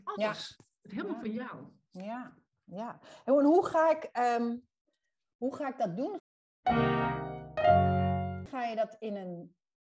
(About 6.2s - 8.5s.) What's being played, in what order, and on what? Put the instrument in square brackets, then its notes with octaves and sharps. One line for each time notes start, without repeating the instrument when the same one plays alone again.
[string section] C2 C3 D#3 A#3 D#4 [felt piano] F#5
[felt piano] D#5
[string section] F#2 C#3 F#3 [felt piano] F5